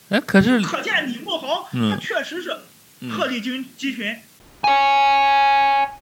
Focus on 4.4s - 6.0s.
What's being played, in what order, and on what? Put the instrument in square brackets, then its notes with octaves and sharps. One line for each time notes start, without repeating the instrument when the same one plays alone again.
[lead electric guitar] C#5 G#5